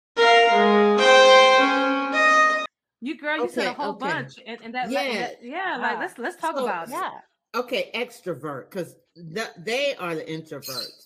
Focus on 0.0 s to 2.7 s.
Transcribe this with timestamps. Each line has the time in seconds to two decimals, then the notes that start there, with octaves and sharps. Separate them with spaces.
0.16 A#4 F5
0.50 G#3
0.98 C5 G5
1.60 C#4
2.12 D#5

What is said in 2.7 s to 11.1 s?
You girl you okay, said a whole okay. bunch and, and that yeah that, yeah like let's let's talk so, about yeah. okay extrovert because the, they are the introverts.